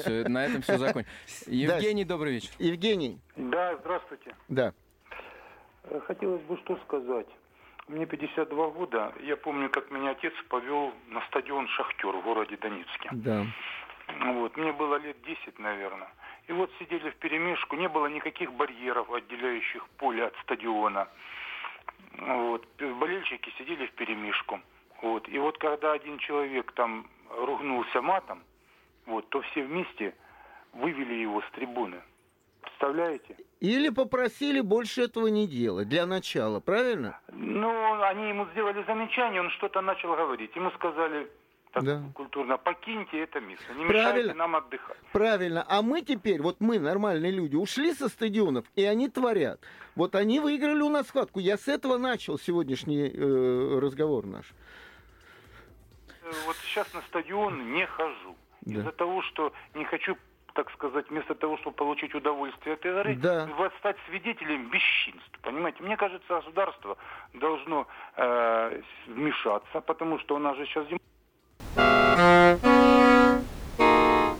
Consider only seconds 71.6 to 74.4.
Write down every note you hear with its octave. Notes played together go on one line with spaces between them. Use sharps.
B2 G#3 G4 C#5 E5 F5
F3
B3 C#4
A#3 D#4 F4 F#4 G#4 A4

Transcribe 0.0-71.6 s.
Все, на этом все закончим. Евгений, добрый вечер. Евгений. Да, здравствуйте. Да. Э, хотелось бы что сказать. Мне 52 года. Я помню, как меня отец повел на стадион «Шахтер» в городе Донецке. Да. Вот, мне было лет 10, наверное. И вот сидели в перемешку, не было никаких барьеров, отделяющих поле от стадиона. Вот, болельщики сидели в перемешку. Вот, и вот когда один человек там ругнулся матом, вот, то все вместе вывели его с трибуны. Представляете? Или попросили больше этого не делать для начала, правильно? Ну, они ему сделали замечание, он что-то начал говорить. Ему сказали, так да. культурно, покиньте это место, не Правильно. мешайте нам отдыхать. Правильно. А мы теперь, вот мы, нормальные люди, ушли со стадионов, и они творят. Вот они выиграли у нас схватку. Я с этого начал сегодняшний э, разговор наш. Э, вот сейчас на стадион не хожу. Да. Из-за того, что не хочу так сказать, вместо того, чтобы получить удовольствие от игры, да. стать свидетелем бесчинств. Понимаете, мне кажется, государство должно э, вмешаться, потому что у нас же сейчас